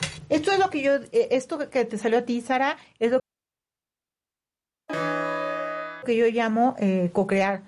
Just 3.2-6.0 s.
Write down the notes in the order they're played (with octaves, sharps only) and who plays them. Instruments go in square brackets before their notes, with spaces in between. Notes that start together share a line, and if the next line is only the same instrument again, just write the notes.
[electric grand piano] E3 E4 [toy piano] D4 [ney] C#5 [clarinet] D#5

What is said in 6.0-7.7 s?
que yo llamo eh, co-crear.